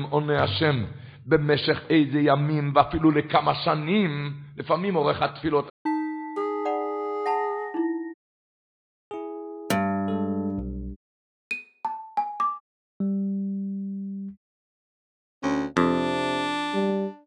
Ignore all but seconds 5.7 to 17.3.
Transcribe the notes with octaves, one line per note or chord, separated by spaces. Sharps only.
D#4 A5 B6
G#4
D5 F#5 B5
F#5 A5 B5 A#6
D#4 E4
E4 G#4
G2
G#3 A4
B1
D#7
A5
G#5
D6
G3
D2 C#4
F2 C3 D4
G3